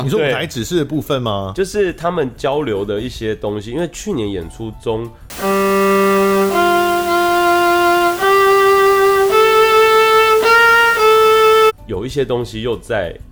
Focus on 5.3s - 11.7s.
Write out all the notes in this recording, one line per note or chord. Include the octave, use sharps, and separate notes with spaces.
G3
F4
F4
G4
A4
A#4
A4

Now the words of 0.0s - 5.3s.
你说舞台指示的部分吗？就是他们交流的一些东西，因为去年演出中。